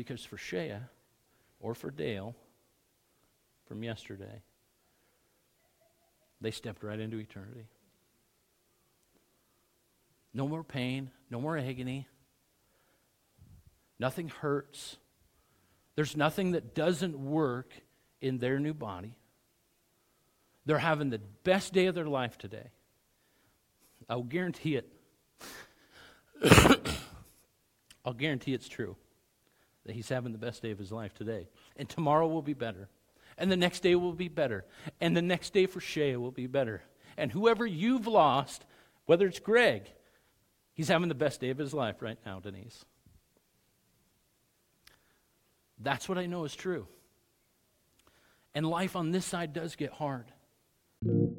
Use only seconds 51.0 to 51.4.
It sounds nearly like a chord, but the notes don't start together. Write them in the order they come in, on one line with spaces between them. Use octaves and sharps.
A2 F3 A#3 D3